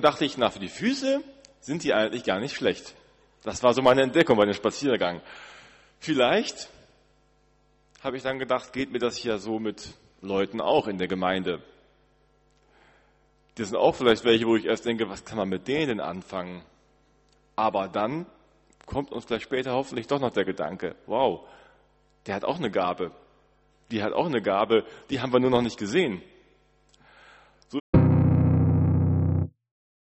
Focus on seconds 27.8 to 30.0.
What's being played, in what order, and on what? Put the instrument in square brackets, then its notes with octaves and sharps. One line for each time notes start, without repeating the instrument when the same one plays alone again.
[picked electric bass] F#2 B2 D#3 C4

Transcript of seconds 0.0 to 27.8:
dachte ich, na, für die Füße sind die eigentlich gar nicht schlecht. Das war so meine Entdeckung bei dem Spaziergang. Vielleicht habe ich dann gedacht, geht mir das hier so mit Leuten auch in der Gemeinde. Das sind auch vielleicht welche, wo ich erst denke, was kann man mit denen anfangen? Aber dann kommt uns vielleicht später hoffentlich doch noch der Gedanke, wow, der hat auch eine Gabe. Die hat auch eine Gabe, die haben wir nur noch nicht gesehen. So